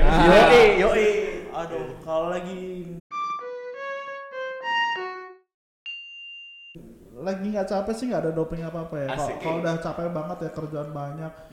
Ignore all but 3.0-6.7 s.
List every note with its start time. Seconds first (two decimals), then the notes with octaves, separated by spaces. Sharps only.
3.12 D6
3.41 B4
3.76 C#5
4.32 C5
4.63 A#5
4.98 F#4
5.86 F7